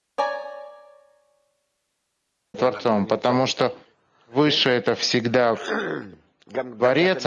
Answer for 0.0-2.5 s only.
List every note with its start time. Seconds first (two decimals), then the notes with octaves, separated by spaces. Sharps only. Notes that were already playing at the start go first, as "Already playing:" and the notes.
0.18 C#5 D5 G#5 A#5